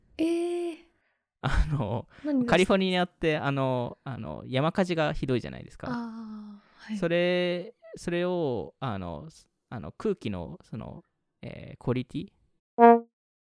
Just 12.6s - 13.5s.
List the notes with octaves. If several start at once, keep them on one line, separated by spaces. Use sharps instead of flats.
A#3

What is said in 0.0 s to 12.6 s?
ええあの、何カリフォルルニアって、あの、あの、山火事がひどいじゃないですか。はい。それ、それを、あの、すあの空気の、その、えークオリティ